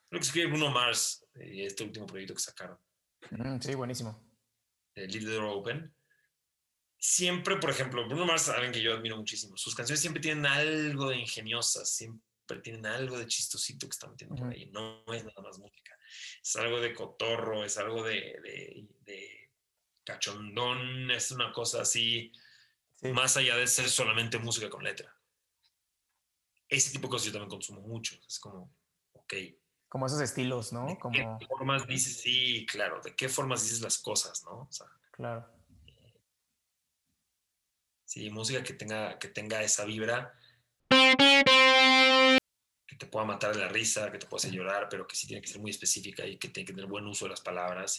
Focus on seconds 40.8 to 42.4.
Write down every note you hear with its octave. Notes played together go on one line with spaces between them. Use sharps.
C4
C#4
C4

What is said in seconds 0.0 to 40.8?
lo que escribe Bruno Mars, eh, este último proyecto que sacaron. Mm, sí, buenísimo. El Little Open. Siempre, por ejemplo, Bruno Mars, alguien que yo admiro muchísimo, sus canciones siempre tienen algo de ingeniosas, siempre tienen algo de chistosito que están metiendo por ahí. No, es nada más música. Es algo de cotorro, es algo de, de, cachondón, es una cosa así, más allá de ser solamente música con letra. Ese tipo de cosas yo también consumo mucho. Es como, ok. Como esos estilos, ¿no? ¿De como... qué formas dices? Sí, claro. ¿De qué formas dices las cosas, no? O sea, claro. Sí, música que tenga, que tenga esa vibra